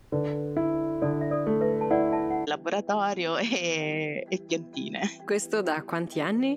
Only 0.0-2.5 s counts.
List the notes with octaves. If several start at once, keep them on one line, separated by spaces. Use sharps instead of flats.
D3 B4
E4
D3 A4 D5
E5
A4 D5
A3
B4 E5
A5
E4 D5 F#5
E5 A5
F#5